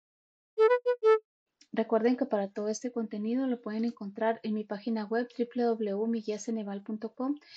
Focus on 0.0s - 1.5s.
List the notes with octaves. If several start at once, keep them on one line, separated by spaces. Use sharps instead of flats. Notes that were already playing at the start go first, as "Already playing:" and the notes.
A4
B4
B4
A4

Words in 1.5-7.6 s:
Recuerden que para todo este contenido lo pueden encontrar en mi página web www.miguiaceneval.com,